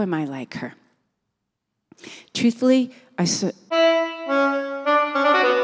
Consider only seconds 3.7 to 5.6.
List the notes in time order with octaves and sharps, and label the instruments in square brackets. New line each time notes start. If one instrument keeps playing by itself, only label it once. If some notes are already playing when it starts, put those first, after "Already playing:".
[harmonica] E4
C#4
D4
C#4
D4
F#4
B3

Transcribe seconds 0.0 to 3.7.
am I like her? Truthfully, I,